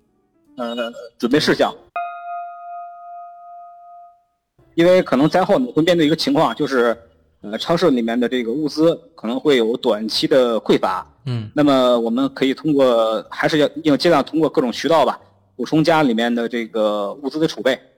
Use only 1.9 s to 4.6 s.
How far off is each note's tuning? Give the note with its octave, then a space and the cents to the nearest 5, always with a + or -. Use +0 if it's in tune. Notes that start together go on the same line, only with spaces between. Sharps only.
F5 +0 D#6 +5